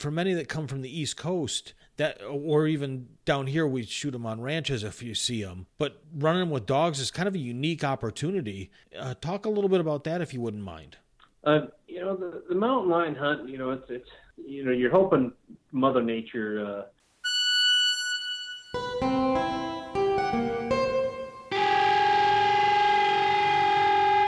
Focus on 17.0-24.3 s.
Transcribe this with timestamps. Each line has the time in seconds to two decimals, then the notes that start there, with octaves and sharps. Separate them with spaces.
17.25 F#6
18.74 B4
19.02 C4
19.35 E4
19.95 G4
20.18 F#5
20.33 A#3
20.71 C5
21.52 G4 G#4